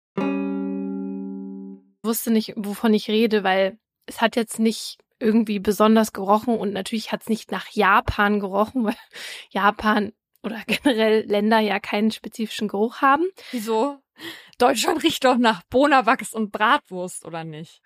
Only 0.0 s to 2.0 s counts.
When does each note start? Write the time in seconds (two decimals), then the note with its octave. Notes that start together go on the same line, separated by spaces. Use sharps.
0.18 G3 C#4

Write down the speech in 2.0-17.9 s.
wusste nicht, wovon ich rede, weil es hat jetzt nicht irgendwie besonders gerochen und natürlich hat es nicht nach Japan gerochen, weil Japan oder generell Länder ja keinen spezifischen Geruch haben. Wieso? Deutschland riecht doch nach Bonawachs und Bratwurst, oder nicht?